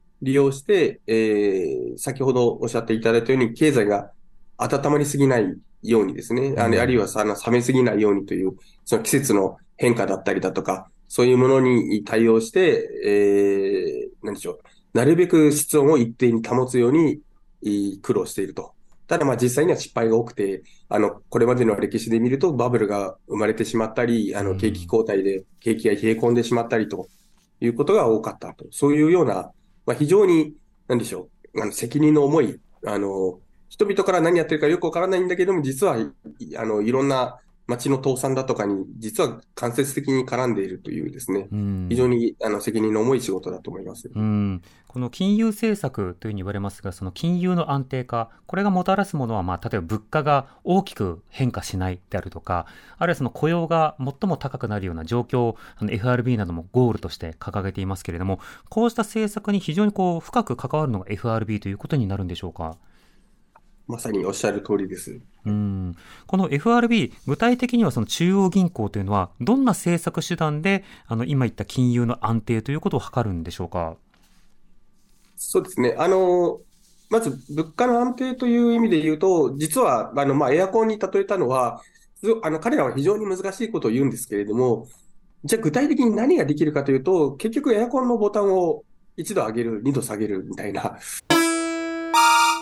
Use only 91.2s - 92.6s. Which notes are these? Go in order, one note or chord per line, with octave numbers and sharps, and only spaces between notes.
E4
A#5 D6 D#6 F6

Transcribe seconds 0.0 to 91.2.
利用して、えー、先ほどおっしゃっていただいたように、経済が温まりすぎないようにですね、あうん。のあるいはさあの冷めすぎないようにという、その季節の変化だったりだとか、そういうものに対応して、えー、何でしょう、なるべく室温を一定に保つようにえー苦労していると。ただまあ実際には失敗が多くて、あの、これまでの歴史で見るとバブルが生まれてしまったり、あの、うん。景気後退で景気が冷え込んでしまったりということが多かったと。そういうような、まあ非常に、なんでしょう、あの、責任の重い、あの、人々から何やってるかよくわからないんだけども、実は、いあの、いろんな町の倒産だとかに、実は間接的に絡んでいるというですね、うん非常にあの責任の重い仕事だと思います。うん、この金融政策というふうに言われますが、その金融の安定化、これがもたらすものは、まあ、例えば物価が大きく変化しないであるとか、あるいはその雇用が最も高くなるような状況を、あの FRB などもゴールとして掲げていますけれども、こうした政策に非常にこう深く関わるのが FRB ということになるんでしょうか？まさにおっしゃる通りです。うんこの FRB、具体的にはその中央銀行というのは、どんな政策手段で、あの、今言った金融の安定ということを図るんでしょうか？そうですね。あの、まず物価の安定という意味で言うと、実は、あの、まあ、エアコンに例えたのは、あの、彼らは非常に難しいことを言うんですけれども、じゃあ具体的に何ができるかというと、結局エアコンのボタンを一度上げる、二度下げるみたいな、